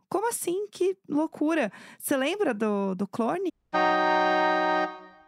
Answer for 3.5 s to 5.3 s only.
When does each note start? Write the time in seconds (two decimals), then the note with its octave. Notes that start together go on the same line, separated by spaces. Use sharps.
3.74 F#3 D#4 G5